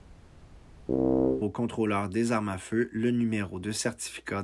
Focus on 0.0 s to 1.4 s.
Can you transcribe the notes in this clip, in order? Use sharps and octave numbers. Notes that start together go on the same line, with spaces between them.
C2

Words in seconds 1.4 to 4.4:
au contrôleur des armes à feu le numéro de certificat